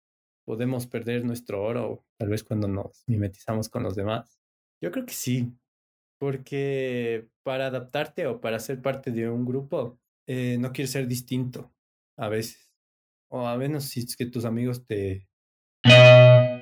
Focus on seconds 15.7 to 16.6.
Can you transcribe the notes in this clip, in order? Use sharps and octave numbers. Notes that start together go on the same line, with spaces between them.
B2 B3 D#5